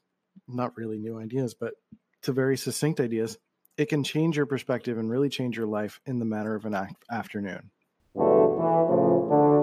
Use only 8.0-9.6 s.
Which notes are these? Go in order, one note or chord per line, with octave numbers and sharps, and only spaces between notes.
E2 G2 B2 D3 F#3 A3
E3
A2 C#3 E3 F3
D3 D4 F#4